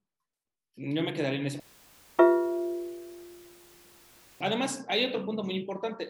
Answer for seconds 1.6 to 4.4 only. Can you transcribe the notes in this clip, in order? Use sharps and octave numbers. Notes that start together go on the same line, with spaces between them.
F4 G4 B4 E5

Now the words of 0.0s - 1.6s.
Yo me quedaría en eso.